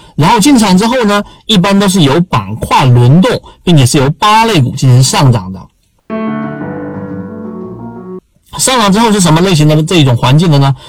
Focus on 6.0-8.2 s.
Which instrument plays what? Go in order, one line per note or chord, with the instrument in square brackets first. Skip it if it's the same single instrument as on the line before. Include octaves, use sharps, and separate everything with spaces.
[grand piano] A3
D3
D3
G1
D3
G2
G2
A3
F#3
A#1
A#3
F#3